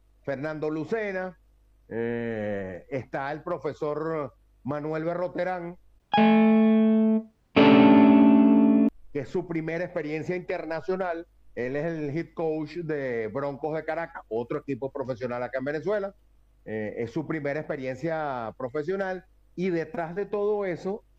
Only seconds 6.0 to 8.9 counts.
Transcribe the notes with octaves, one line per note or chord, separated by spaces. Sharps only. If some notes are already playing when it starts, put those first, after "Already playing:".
A3 G#5
A3 C#4 D4 G4 A4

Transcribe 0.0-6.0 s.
Fernando Lucena. Eh, está el profesor Manuel Berroterán,